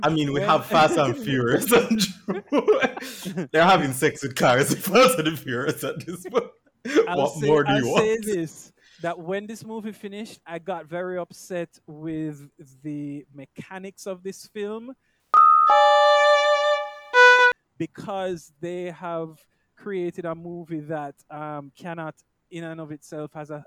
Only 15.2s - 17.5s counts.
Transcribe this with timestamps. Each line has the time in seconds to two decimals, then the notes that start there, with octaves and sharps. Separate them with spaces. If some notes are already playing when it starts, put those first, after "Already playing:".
15.34 D#6 E6
15.70 D5 G#5
17.14 B4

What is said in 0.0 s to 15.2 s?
I mean, we have Fast and Furious. and They're having sex with cars in Fast and Furious at this point. I'll what say, more do I'll you say this that when this movie finished, I got very upset with the mechanics of this film